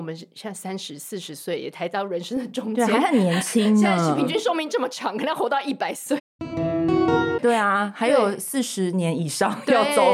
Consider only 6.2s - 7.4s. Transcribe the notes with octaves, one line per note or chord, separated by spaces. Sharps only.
E4
E3
F#4
A#4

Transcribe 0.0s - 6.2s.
我们现在三十四十岁，也才到人生的中间，还很年轻。现在是平均寿命这么长，可能要活到一百岁。